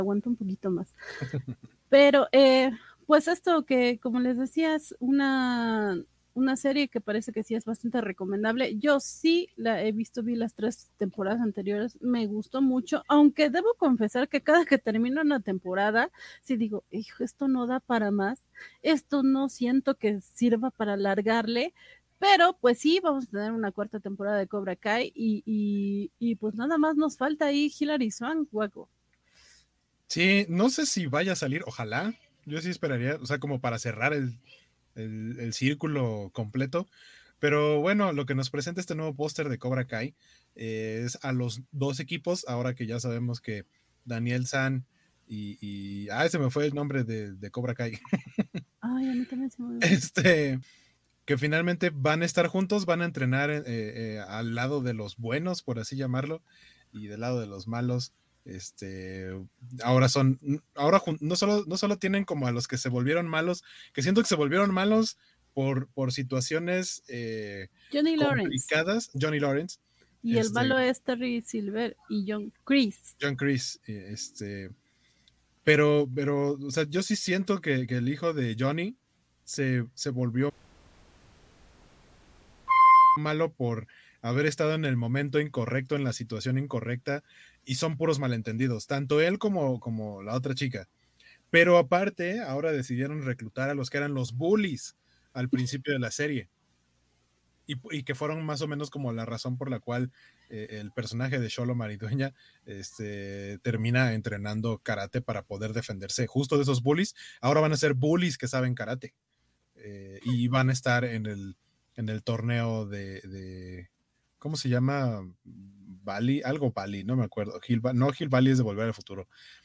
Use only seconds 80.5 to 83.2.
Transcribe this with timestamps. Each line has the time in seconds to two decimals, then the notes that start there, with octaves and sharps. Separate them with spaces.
82.69 C6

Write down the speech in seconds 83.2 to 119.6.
malo por haber estado en el momento incorrecto, en la situación incorrecta, y son puros malentendidos, tanto él como, como la otra chica. Pero aparte, ahora decidieron reclutar a los que eran los bullies al principio de la serie. Y, que fueron más o menos como la razón por la cual eh, el personaje de Sholo Maridueña este, termina entrenando karate para poder defenderse justo de esos bullies. Ahora van a ser bullies que saben karate. Eh, y van a estar en el, en el torneo de, ¿cómo se llama? Bali, algo Bali, no me acuerdo. no, Gil Bali es de Volver al Futuro.